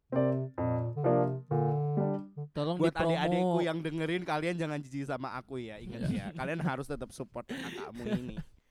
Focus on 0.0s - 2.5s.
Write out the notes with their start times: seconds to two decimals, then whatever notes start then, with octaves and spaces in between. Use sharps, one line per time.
0.12 C3 C4 A#4 D5
0.58 F2 A#2
0.96 D3
1.04 C3 F3 A#3 D4
1.51 A#2 D3
1.97 G3 D4
2.37 D3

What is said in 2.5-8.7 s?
Tolong Buat adik-adikku yang dengerin kalian jangan jijik sama aku ya. Ingat ya, kalian harus tetap support kakakmu ini.